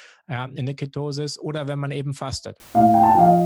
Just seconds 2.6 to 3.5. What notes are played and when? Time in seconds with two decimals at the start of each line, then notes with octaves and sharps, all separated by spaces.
2.74 A2 F5
2.94 G5
3.03 A5
3.11 G5
3.15 F3 F5
3.26 D#5